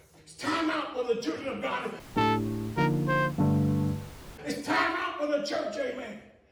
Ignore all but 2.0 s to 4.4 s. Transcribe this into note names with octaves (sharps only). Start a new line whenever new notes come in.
A2 A3 D4 G4 A4
D3 F3 A#3 D#4 A#4
C5
G2 D3 A3